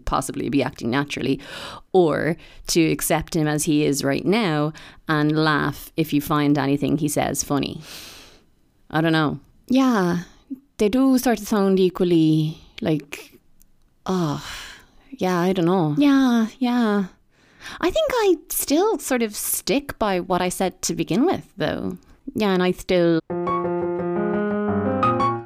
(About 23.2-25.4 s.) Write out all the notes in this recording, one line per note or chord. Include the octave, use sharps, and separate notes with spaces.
F3
F3 C#6
F3
F3
F3
G#3
G#3
G#3
G2
C4
A#2 D#6
A#2 C#6